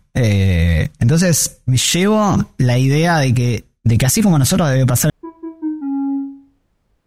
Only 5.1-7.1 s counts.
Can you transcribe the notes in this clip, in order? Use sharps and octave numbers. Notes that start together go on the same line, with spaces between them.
E4
E4
D#4
C#4